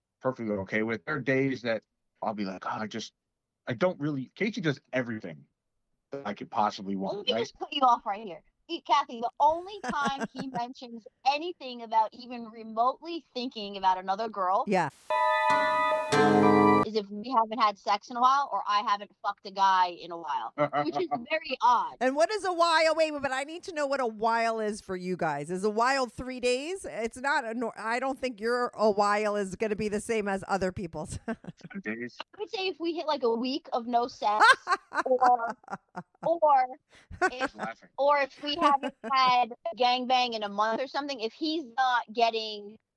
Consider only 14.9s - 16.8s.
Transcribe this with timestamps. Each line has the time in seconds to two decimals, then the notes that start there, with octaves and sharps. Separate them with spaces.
15.10 D#5 A5 B5
15.50 D4
16.12 G#2 D3 C4 D5
16.43 B5 D6